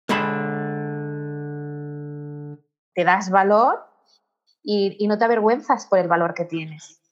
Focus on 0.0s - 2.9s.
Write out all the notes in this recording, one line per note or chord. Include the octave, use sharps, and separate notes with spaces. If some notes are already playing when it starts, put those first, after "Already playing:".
D3 G#3 A5 B5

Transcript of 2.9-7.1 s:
te das valor y, y no te avergüenzas por el valor que tienes.